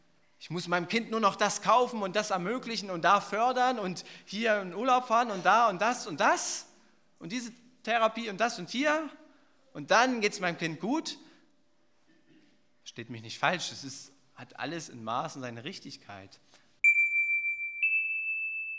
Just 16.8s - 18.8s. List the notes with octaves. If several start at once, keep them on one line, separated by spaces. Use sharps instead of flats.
D7
E7